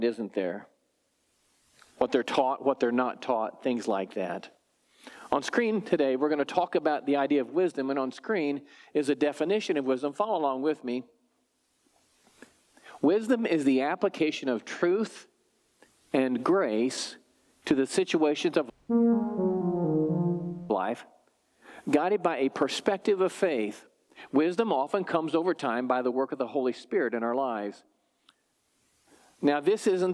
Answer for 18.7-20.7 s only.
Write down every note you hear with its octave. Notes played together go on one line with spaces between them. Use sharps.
A#3
G#3
F#3
F3
F3
D#3
F3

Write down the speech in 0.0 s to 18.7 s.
isn't there? What they're taught, what they're not taught, things like that. On screen today, we're going to talk about the idea of wisdom, and on screen is a definition of wisdom. Follow along with me. Wisdom is the application of truth and grace to the situations of